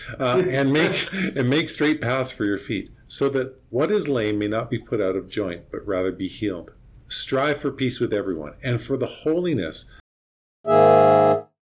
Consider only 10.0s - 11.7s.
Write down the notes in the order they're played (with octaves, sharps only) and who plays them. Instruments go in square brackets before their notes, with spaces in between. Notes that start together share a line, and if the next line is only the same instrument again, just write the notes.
[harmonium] G#2 D#3 A#3 G#4 E5